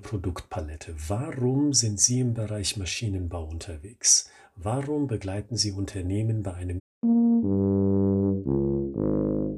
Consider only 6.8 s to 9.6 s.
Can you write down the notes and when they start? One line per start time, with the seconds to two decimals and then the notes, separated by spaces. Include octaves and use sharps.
7.04 A#3
7.44 G2
8.46 C#2
8.96 G#1